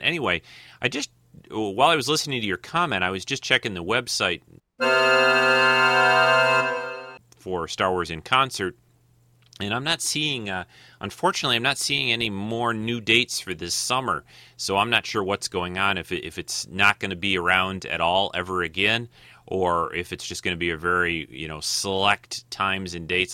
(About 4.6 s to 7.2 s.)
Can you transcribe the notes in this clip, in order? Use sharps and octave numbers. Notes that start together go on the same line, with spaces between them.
C3 B3 C5 F6